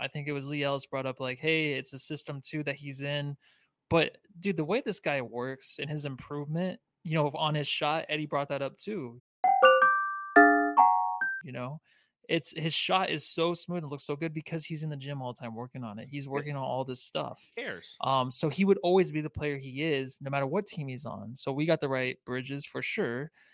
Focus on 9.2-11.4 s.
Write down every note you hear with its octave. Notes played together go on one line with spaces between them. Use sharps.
F#5 G5
C5 D6 F#6 F7
D6 G6
D4 G#4 F5 D#6 F6 A6
F#5 G#5 A#5 C#6
G6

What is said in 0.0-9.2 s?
I think it was Leigh Ellis brought up like, hey, it's a system too that he's in. But dude, the way this guy works and his improvement, you know, on his shot, Eddie brought that up too.